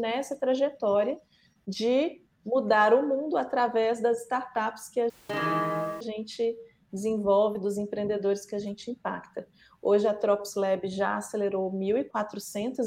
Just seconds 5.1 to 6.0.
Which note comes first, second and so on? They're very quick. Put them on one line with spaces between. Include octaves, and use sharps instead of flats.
G#3 D#3 E3